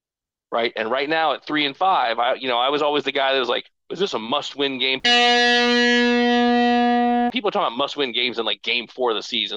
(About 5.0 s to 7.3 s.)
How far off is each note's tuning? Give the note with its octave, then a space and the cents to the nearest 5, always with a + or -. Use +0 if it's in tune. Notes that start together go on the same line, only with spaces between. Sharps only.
B3 -40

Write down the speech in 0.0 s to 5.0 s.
right? And right now at three and five, I you know I was always the guy that was like, is this a must-win game?